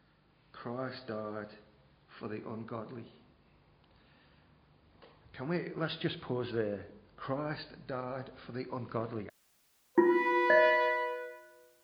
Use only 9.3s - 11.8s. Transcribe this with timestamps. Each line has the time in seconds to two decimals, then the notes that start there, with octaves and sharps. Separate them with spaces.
9.98 F4 B4
10.50 D#5